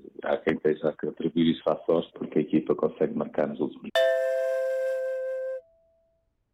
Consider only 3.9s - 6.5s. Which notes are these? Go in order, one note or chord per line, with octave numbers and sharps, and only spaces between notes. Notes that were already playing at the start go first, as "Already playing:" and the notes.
C5 E5